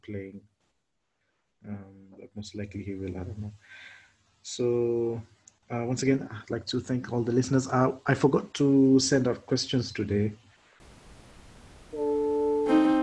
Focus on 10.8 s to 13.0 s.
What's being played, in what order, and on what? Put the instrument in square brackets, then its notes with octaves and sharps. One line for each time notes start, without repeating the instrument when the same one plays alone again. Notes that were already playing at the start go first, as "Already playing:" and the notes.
[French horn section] D4 A4
[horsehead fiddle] C4 D#4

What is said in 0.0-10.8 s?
playing. Um, but most likely he will. I don't know. So, uh, once again, I'd like to thank all the listeners. Uh, I forgot to send out questions today.